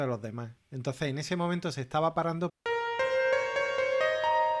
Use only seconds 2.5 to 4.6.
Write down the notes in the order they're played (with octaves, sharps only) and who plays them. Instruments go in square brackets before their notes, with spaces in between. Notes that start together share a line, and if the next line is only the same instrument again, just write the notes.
[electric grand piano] A#4
C5
C#5
C#5
C5
D#5
A#5